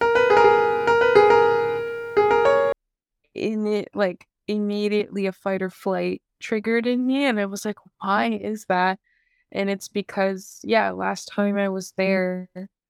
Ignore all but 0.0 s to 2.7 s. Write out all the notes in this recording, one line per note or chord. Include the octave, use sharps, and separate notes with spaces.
A#4
B4
G#4
A#4
G#4
A#4
B4
G#4
A#4
G#4
A#4
C#5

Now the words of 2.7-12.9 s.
in it like immediately a fight or flight triggered in me. And I was like, why is that? And it's because, yeah, last time I was there,